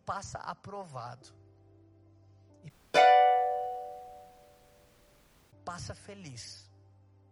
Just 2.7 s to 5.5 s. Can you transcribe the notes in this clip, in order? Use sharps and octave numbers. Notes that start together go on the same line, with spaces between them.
B4 D5 F5 F#5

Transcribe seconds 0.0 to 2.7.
passa aprovado. E